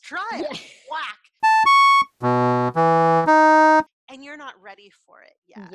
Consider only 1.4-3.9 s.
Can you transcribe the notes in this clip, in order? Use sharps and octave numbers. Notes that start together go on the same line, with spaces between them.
A5
C#6
B2
E3
D#4